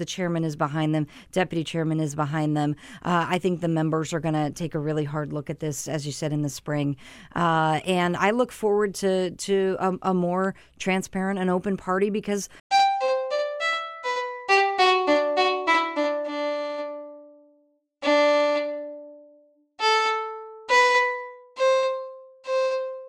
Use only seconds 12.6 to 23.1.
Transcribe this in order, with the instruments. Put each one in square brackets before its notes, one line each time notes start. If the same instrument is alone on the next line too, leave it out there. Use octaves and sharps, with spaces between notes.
[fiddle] G5
C5
D5
E5
B4
G4
F#4
D4
F#4
E4
D4
D4
D4
A4
B4
C5
C5